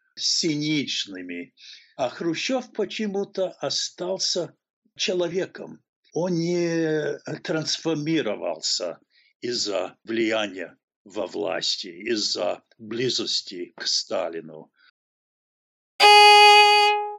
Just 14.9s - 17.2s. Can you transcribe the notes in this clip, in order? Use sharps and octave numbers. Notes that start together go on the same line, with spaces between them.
G#4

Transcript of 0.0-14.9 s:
циничными. А Хрущев почему-то остался человеком он не трансформировался из-за влияния во власти, из-за близости к Сталину.